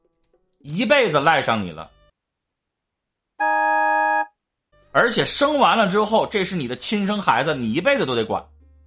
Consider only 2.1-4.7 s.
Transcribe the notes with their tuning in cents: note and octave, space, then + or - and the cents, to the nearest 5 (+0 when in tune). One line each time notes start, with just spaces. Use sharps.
D#4 +0 G#5 +0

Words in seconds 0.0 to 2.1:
一辈子赖上你了。